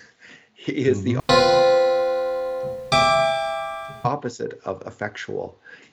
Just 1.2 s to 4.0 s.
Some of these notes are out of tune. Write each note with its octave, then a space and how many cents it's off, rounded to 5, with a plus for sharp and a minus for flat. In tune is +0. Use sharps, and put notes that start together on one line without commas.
C4 -15 F4 +0 B4 -5
E5 +0 G5 +35 D6 +0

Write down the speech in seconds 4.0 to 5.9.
opposite of effectual.